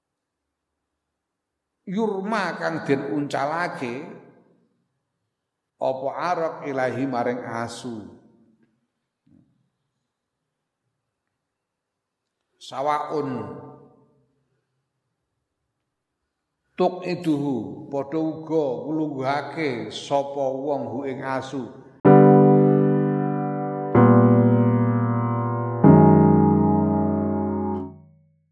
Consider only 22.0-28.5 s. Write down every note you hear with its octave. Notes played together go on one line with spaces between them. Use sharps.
D3 G3 B3
A#2 G3 B3
F#2 D#3 G#3